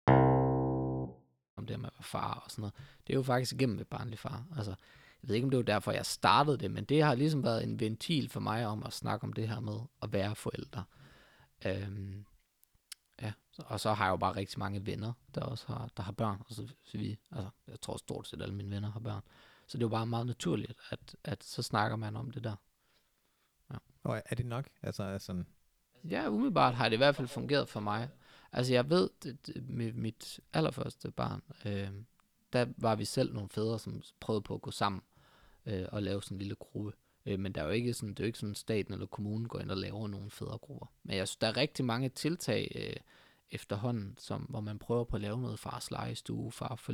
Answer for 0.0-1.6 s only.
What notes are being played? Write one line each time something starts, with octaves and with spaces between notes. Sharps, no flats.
C2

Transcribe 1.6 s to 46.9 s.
om det med at være far og sådan noget, det er jo faktisk igennem et barnlig far. Altså, jeg ved ikke, om det var derfor, jeg startede det, men det har ligesom været en ventil for mig om at snakke om det her med at være forældre. Øhm, ja, og så har jeg jo bare rigtig mange venner, der også har, der har børn. Og så, så vi, altså, jeg tror stort set alle mine venner har børn. Så det er jo bare meget naturligt, at, at så snakker man om det der. Og er det nok? Altså sådan, Ja, umiddelbart har det i hvert fald fungeret for mig. Altså jeg ved, det, det, med mit allerførste barn, øh, der var vi selv nogle fædre, som prøvede på at gå sammen øh, og lave sådan en lille gruppe. Øh, men der er jo ikke sådan, det er jo ikke sådan, staten eller kommunen går ind og laver nogle fædregrupper. Men jeg synes, der er rigtig mange tiltag øh, efterhånden, som, hvor man prøver på at lave noget fars legestue, far for